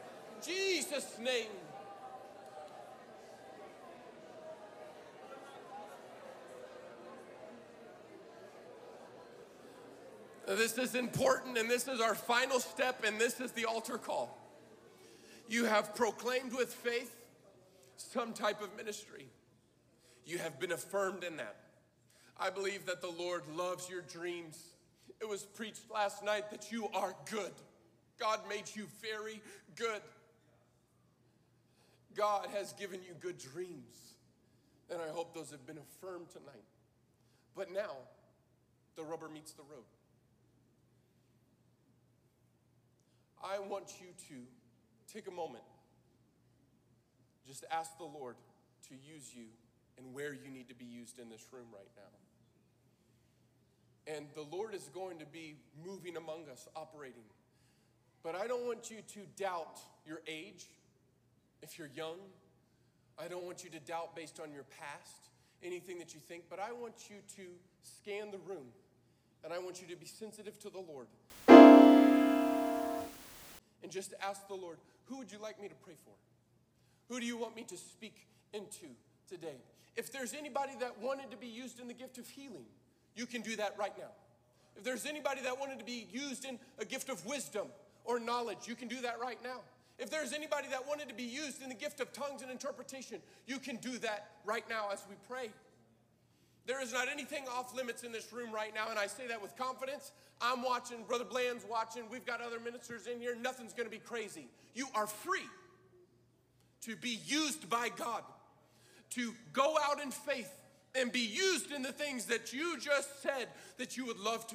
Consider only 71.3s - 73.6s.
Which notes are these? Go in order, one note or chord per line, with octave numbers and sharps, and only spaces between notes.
A#3 C4 D4 E4 F4 G#4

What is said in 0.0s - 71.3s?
Jesus' name. This is important, and this is our final step, and this is the altar call. You have proclaimed with faith some type of ministry. You have been affirmed in that. I believe that the Lord loves your dreams. It was preached last night that you are good. God made you very good. God has given you good dreams. And I hope those have been affirmed tonight. But now, the rubber meets the road. I want you to take a moment, just ask the Lord to use you and where you need to be used in this room right now. And the Lord is going to be moving among us, operating. But I don't want you to doubt your age if you're young. I don't want you to doubt based on your past, anything that you think, but I want you to scan the room and I want you to be sensitive to the Lord